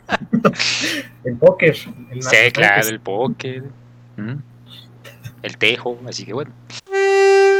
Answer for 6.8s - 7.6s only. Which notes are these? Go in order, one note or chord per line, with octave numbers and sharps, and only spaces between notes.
G4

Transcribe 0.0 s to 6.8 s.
el póker. sí, claro, el póker. El tejo, así que bueno.